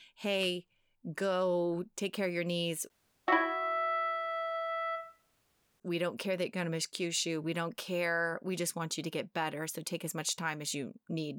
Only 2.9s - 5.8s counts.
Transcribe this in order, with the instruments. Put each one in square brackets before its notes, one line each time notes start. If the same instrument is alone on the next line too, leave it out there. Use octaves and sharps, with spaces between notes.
[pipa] E4 F#4 [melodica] E5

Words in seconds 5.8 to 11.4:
We don't care that you're going to miss Kyushu. We don't care. We just want you to get better. So take as much time as you need.